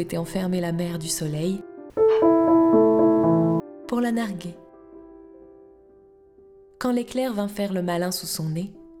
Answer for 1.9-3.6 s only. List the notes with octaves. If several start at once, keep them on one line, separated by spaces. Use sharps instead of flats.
A4
E4
E4
A3
E4
E3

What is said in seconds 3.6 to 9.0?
pour la narguer. Quand l'éclair vint faire le malin sous son nez,